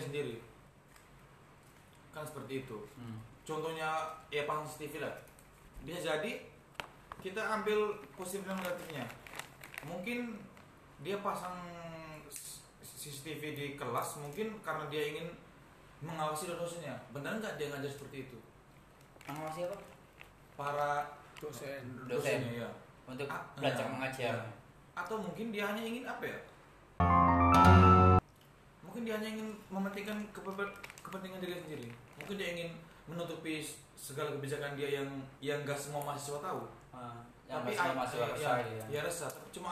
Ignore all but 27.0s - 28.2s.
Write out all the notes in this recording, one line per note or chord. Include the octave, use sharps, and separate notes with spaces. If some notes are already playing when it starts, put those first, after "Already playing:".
Already playing: F2 C#6
C6
A#5
D6
F2 E6
F#2 F6
E6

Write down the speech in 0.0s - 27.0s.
sendiri. Kan seperti itu. Hmm. contohnya ya pasang CCTV lah bisa jadi kita ambil positif dan negatifnya mungkin dia pasang CCTV di kelas mungkin karena dia ingin mengawasi dosennya. Benar nggak dia ngajar seperti itu? Mengawasi apa? Para dosen. Dosen. dosennya ya untuk Ah, belajar iya. mengajar. Iya. atau mungkin dia hanya ingin apa ya?